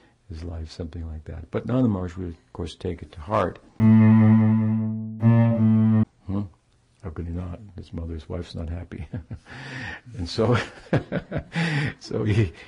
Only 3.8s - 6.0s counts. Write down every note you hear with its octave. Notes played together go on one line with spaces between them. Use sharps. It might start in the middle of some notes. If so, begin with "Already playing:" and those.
Already playing: A2
A#2
A2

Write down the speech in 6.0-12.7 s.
Hmm? How could he not? His mother's wife's not happy, and so so he